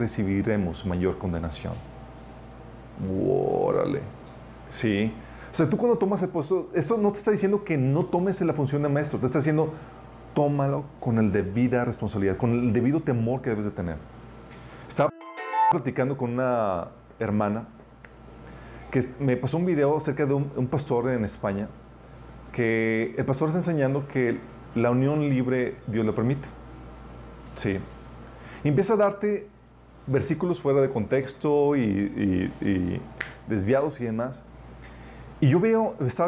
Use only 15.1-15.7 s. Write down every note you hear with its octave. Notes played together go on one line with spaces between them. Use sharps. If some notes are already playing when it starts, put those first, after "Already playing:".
Already playing: E4
C6
C4 F#4 A4 C6
A5